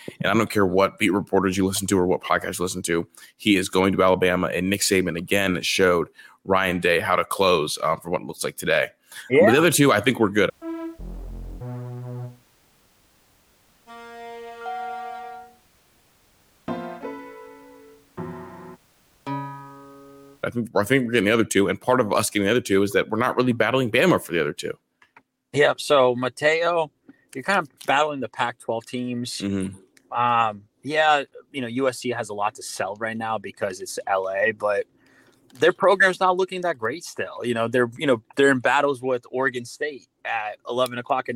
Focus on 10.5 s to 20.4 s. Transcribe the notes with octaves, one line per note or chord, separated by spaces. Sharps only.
E4
F1
B2
A#3
F#5 F6
F3 A#3 B3 F4 C5 E5
C#4 A4 B4
F#2 B2 E3 F3
C#3